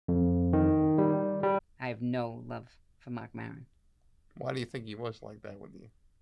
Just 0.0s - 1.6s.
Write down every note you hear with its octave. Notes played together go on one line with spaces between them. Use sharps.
F2
D#3
G3
G3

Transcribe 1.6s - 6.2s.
I have no love for Marc Maron. Why do you think he was like that with you?